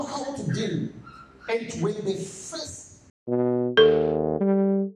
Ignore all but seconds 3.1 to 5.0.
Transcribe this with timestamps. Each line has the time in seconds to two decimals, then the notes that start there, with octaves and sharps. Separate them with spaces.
3.28 B2
3.77 D#2 A4
4.41 G3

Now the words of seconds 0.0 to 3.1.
how to deal. And when they face